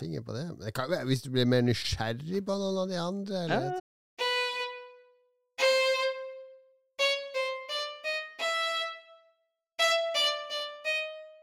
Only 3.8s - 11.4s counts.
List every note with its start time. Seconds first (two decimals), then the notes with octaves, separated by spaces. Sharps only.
4.19 B4
5.59 C5
6.99 C#5
7.34 C5
7.69 D5
8.04 D#5
8.39 E5
9.79 E5
10.15 D5
10.50 D5
10.85 D#5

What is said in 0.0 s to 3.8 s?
finger på det. Men det kan, hvis du blir mer nysgjerrig på noen av de andre, eller et